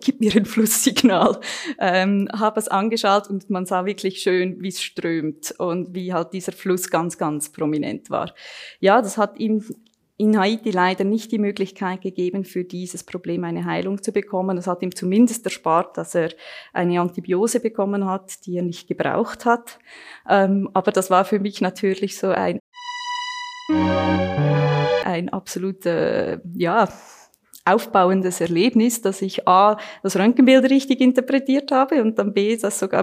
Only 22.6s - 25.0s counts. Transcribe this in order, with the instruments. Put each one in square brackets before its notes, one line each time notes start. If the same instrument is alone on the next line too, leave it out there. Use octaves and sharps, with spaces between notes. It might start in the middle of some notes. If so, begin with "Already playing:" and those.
[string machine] B5
[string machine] F#2 C#5 G5 [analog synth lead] D#4
[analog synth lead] D3 [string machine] B4 D5 G#5